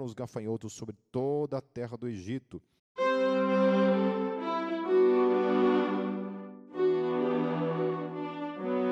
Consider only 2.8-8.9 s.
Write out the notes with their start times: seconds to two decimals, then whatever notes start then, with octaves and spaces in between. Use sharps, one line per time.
2.99 G3 C4 C5
3.45 C5
3.92 A4
4.40 E4
4.86 G3 B3 D4 F#4
5.32 F#4
6.72 E3 B3 D4 F#4
7.19 G4
7.66 F#4
8.12 D4
8.59 F#3 B3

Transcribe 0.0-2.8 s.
os gafanhotos sobre toda a terra do Egito,